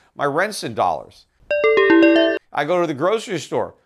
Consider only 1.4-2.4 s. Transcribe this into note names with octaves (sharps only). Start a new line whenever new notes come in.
D5
A4
G4
E4
D5
E5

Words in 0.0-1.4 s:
my rent's in dollars.